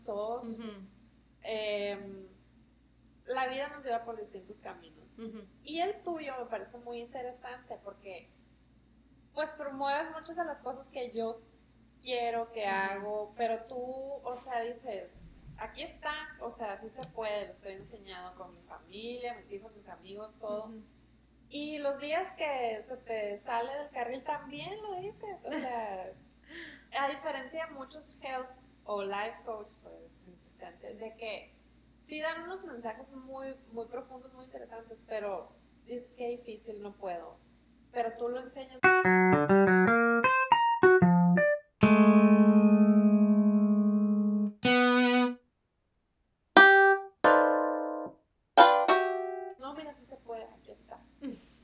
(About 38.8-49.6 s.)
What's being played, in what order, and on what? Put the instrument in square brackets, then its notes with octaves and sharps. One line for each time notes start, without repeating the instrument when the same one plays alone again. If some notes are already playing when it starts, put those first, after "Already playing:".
[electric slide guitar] F#4
F#3
D3
G3
F#3
A#3
C5
A#5
F#4
F3
D5
[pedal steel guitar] G#3 A3
[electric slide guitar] B3
[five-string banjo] G4
[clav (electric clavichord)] D#4 F4 A4 B4 C5 D5
[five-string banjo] D4 F4 B4 F5 G5
F#4 G4 E5